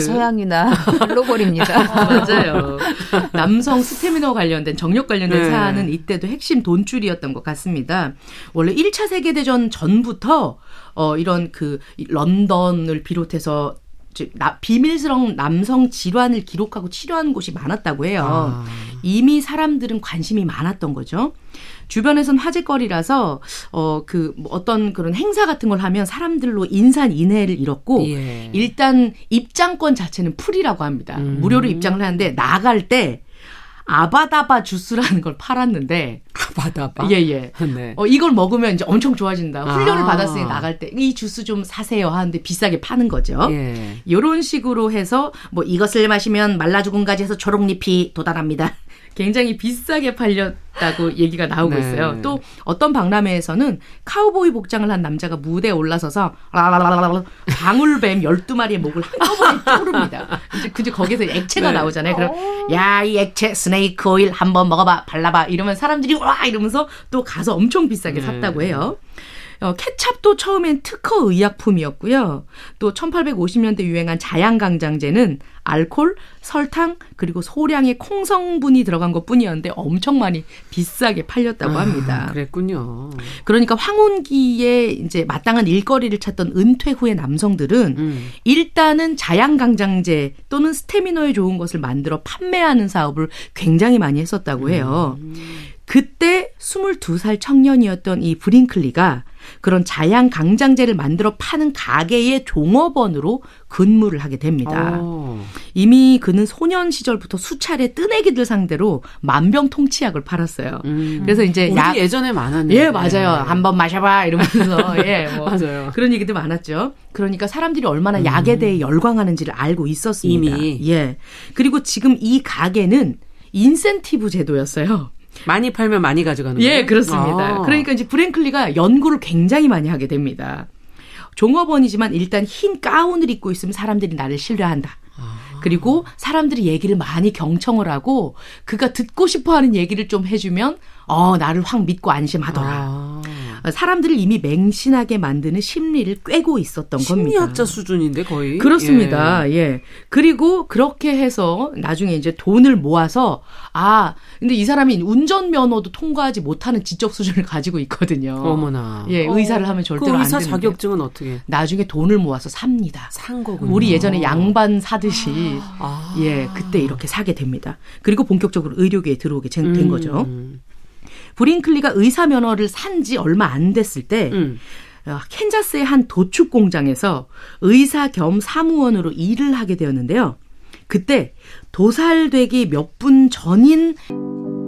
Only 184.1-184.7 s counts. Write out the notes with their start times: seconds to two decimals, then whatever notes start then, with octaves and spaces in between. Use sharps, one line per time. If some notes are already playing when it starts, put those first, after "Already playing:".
Already playing: D3 G3 B3
184.44 D3 G3 B3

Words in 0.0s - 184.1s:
서양이나 글로벌입니다. 맞아요. 남성 스태미너 관련된 정력 관련된 네. 사안은 이때도 핵심 돈줄이었던 것 같습니다. 원래 1차 세계 대전 전부터 어 이런 그 런던을 비롯해서 나, 비밀스러운 남성 질환을 기록하고 치료하는 곳이 많았다고 해요. 아. 이미 사람들은 관심이 많았던 거죠. 주변에선 화제거리라서 어그 뭐 어떤 그런 행사 같은 걸 하면 사람들로 인산 인해를 잃었고 예. 일단 입장권 자체는 풀이라고 합니다. 음. 무료로 입장을 하는데 나갈 때 아바다바 주스라는 걸 팔았는데 아바다바 예예 네. 어 이걸 먹으면 이제 엄청 좋아진다 훈련을 아. 받았으니 나갈 때 이 주스 좀 사세요 하는데 비싸게 파는 거죠 예. 이런 식으로 해서 뭐 이것을 마시면 말라 죽은 가지에서 초록잎이 도달합니다 굉장히 비싸게 팔렸다고 얘기가 나오고 네. 있어요. 또 어떤 박람회에서는 카우보이 복장을 한 남자가 무대에 올라서서 라라라라 방울뱀 12마리의 목을 한꺼번에 쪼릅니다. 이제 그제 거기서 액체가 네. 나오잖아요. 그럼 야, 이 액체 스네이크 오일 한번 먹어 봐. 발라 봐. 이러면 사람들이 와 이러면서 또 가서 엄청 비싸게 네. 샀다고 해요. 어, 케찹도 처음엔 특허 의약품이었고요. 또 1850년대 유행한 자양강장제는 알콜, 설탕, 그리고 소량의 콩 성분이 들어간 것 뿐이었는데 엄청 많이 비싸게 팔렸다고 아, 합니다. 아, 그랬군요. 그러니까 황혼기에 이제 마땅한 일거리를 찾던 은퇴 후의 남성들은 음. 일단은 자양강장제 또는 스테미너에 좋은 것을 만들어 판매하는 사업을 굉장히 많이 했었다고 해요. 음. 그때 22살 청년이었던 이 브링클리가 그런 자양 강장제를 만들어 파는 가게의 종업원으로 근무를 하게 됩니다. 오. 어. 이미 그는 소년 시절부터 수차례 뜨내기들 상대로 만병통치약을 팔았어요. 음. 그래서 이제 약 예전에 많았는데. 예, 맞아요. 한번 마셔봐 이러면서 예, 뭐 맞아요. 그런 얘기도 많았죠. 그러니까 사람들이 얼마나 음. 약에 대해 열광하는지를 알고 있었습니다. 이미 예. 그리고 지금 이 가게는 인센티브 제도였어요. 많이 팔면 많이 가져가는 예, 거예요? 예, 그렇습니다. 아. 그러니까 이제 브랭클리가 연구를 굉장히 많이 하게 됩니다. 종업원이지만 일단 흰 가운을 입고 있으면 사람들이 나를 신뢰한다. 아. 그리고 사람들이 얘기를 많이 경청을 하고 그가 듣고 싶어 하는 얘기를 좀 해주면 어, 나를 확 믿고 안심하더라. 아. 사람들을 이미 맹신하게 만드는 심리를 꿰고 있었던 심리학자 겁니다. 심리학자 수준인데 거의. 그렇습니다. 예. 예. 그리고 그렇게 해서 나중에 이제 돈을 모아서 아, 근데 이 사람이 운전 면허도 통과하지 못하는 지적 수준을 가지고 있거든요. 어머나. 예, 의사를 하면 절대로 그 의사 안 자격증은 어떻게? 나중에 돈을 모아서 삽니다. 산 거군요. 우리 예전에 양반 사듯이 아. 예, 그때 이렇게 사게 됩니다. 그리고 본격적으로 의료계에 들어오게 된 음. 거죠. 브링클리가 의사 면허를 산 지 얼마 안 됐을 때 음. 어, 캔자스의 한 도축 공장에서 의사 겸 사무원으로 일을 하게 되었는데요. 그때 도살되기 몇 분 전인